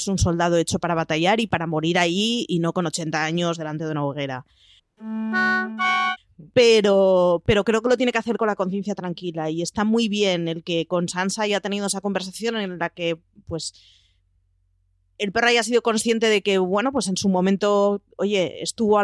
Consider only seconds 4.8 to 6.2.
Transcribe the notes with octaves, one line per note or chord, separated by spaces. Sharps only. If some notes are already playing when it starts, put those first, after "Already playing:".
A3
F#4
F#5 G5 C#6